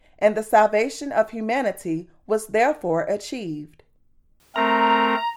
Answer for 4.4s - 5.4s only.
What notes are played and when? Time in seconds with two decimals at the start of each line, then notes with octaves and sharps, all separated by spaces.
4.56 A3 C4 A#4 A#5